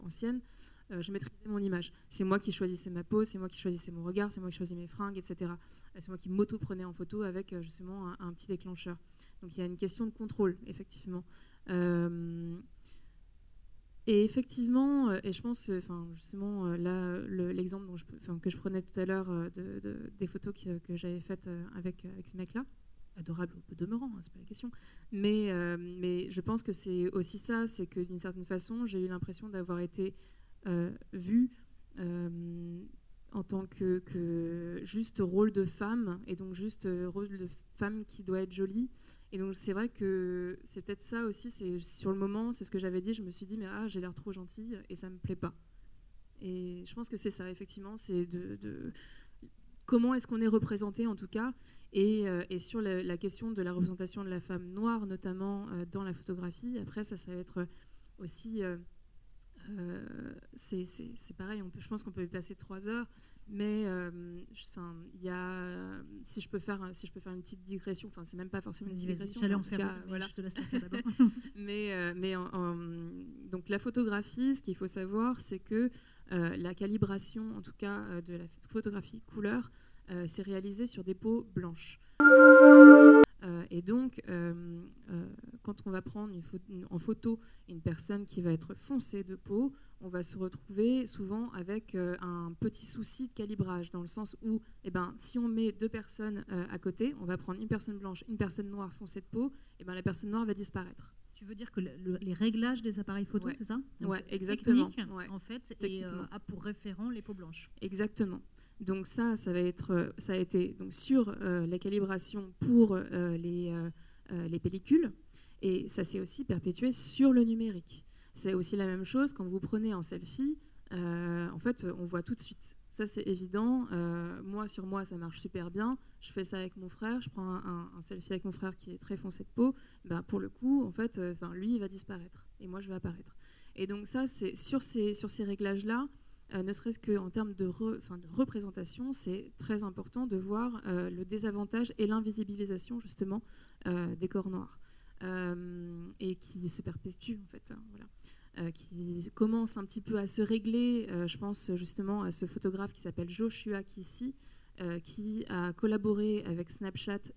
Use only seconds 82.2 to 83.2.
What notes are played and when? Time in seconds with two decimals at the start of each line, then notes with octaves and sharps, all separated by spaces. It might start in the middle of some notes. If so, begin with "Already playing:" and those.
Already playing: D4 F6
82.30 C5
82.58 D4
82.85 A4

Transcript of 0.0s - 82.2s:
anciennes, euh, je maîtrisais mon image. C'est moi qui choisissais ma pose, c'est moi qui choisissais mon regard, c'est moi qui choisissais mes fringues, etc. C'est moi qui m'auto-prenais en photo avec euh, justement un, petit déclencheur. Donc il y a une question de contrôle, effectivement. Euh, et effectivement, et je pense, enfin justement, là, l'exemple que je prenais tout à l'heure de, des photos que, j'avais faites avec, avec ce mec-là, adorable au peu demeurant, hein, c'est pas la question. Mais, mais je pense que c'est aussi ça, c'est que d'une certaine façon, j'ai eu l'impression d'avoir été euh, vu euh, en tant que, juste rôle de femme, et donc juste euh, rôle de femme qui doit être jolie. Et donc c'est vrai que c'est peut-être ça aussi, c'est sur le moment, c'est ce que j'avais dit, je me suis dit, mais ah, j'ai l'air trop gentille, et ça me plaît pas. Et je pense que c'est ça, effectivement, c'est de, comment est-ce qu'on est représenté en tout cas, et, sur la, question de la représentation de la femme noire, notamment dans la photographie. Après, ça, ça va être aussi euh, c'est pareil, on peut, je pense qu'on peut y passer trois heures, mais euh, y a, si je peux faire, si je peux faire une petite digression, enfin c'est même pas forcément une digression. J'allais en, faire, cas, voilà. je te laisse faire d'abord. mais, euh, mais donc la photographie, ce qu'il faut savoir, c'est que la calibration, en tout cas de la photographie couleur, c'est réalisé sur des peaux blanches.